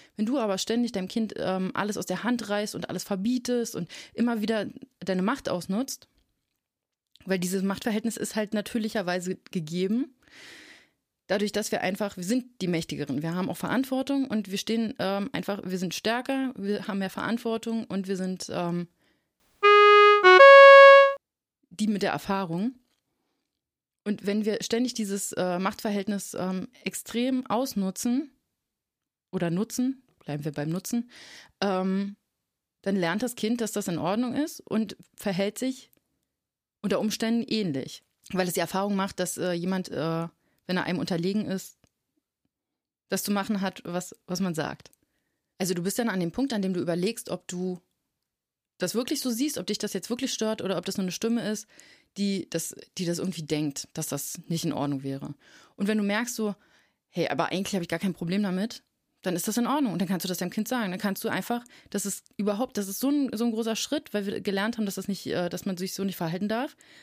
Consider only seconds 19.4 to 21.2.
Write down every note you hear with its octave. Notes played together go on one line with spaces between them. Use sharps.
G#4
F#4
C#5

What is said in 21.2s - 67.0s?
die mit der Erfahrung. Und wenn wir ständig dieses äh, Machtverhältnis ähm, extrem ausnutzen oder nutzen, bleiben wir beim Nutzen, ähm, dann lernt das Kind, dass das in Ordnung ist und verhält sich unter Umständen ähnlich, weil es die Erfahrung macht, dass äh, jemand, äh, wenn er einem unterlegen ist, das zu machen hat, was, was man sagt. Also du bist dann an dem Punkt, an dem du überlegst, ob du das wirklich so siehst, ob dich das jetzt wirklich stört oder ob das nur eine Stimme ist, die das, die das irgendwie denkt, dass das nicht in Ordnung wäre. Und wenn du merkst so, hey, aber eigentlich habe ich gar kein Problem damit, dann ist das in Ordnung. Und dann kannst du das deinem Kind sagen. Dann kannst du einfach, das ist überhaupt, das ist so ein, so ein großer Schritt, weil wir gelernt haben, dass das nicht, äh, dass man sich so nicht verhalten darf.